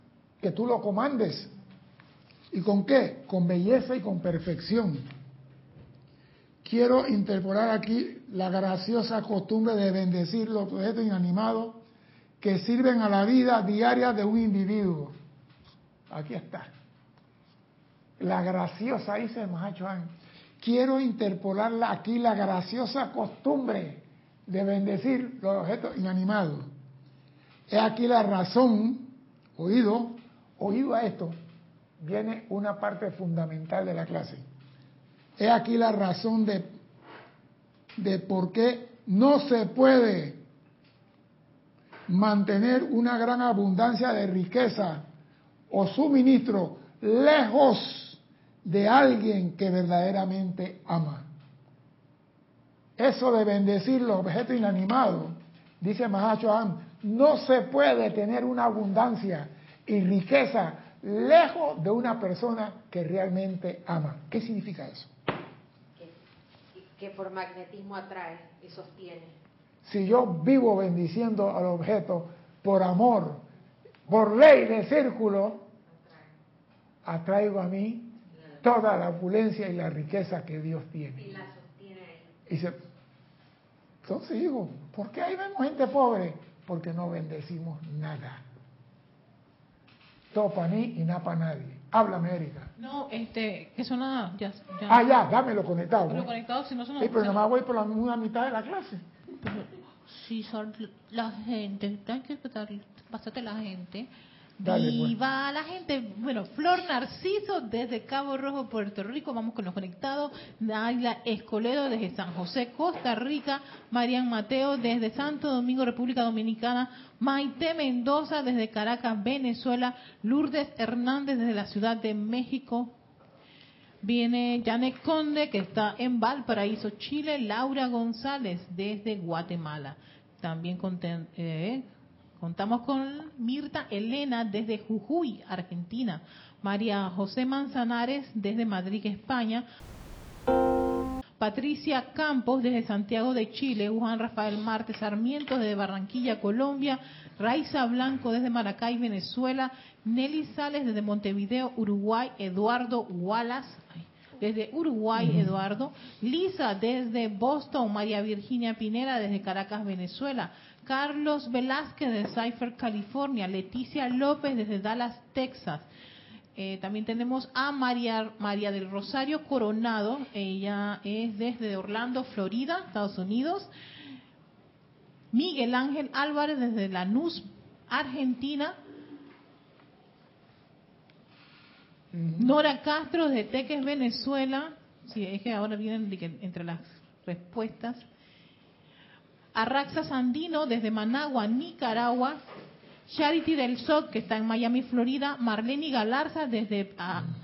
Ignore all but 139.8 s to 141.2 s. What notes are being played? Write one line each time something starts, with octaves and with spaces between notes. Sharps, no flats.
C#2 C4 F4 A#4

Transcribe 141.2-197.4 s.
Patricia Campos desde Santiago de Chile. Juan Rafael Martes Sarmiento desde Barranquilla, Colombia. Raiza Blanco desde Maracay, Venezuela. Nelly Sales desde Montevideo, Uruguay. Eduardo Wallace desde Uruguay, Eduardo. Lisa desde Boston, María Virginia Pinera desde Caracas, Venezuela. Carlos Velázquez de Cypher, California. Leticia López desde Dallas, Texas. Eh, también tenemos a María, María del Rosario Coronado. Ella es desde Orlando, Florida, Estados Unidos. Miguel Ángel Álvarez desde Lanús, Argentina. Nora Castro de Teques, Venezuela. Sí, es que ahora vienen entre las respuestas. Arraxa Sandino desde Managua, Nicaragua. Charity del SOC, que está en Miami, Florida. Marlene Galarza desde ah,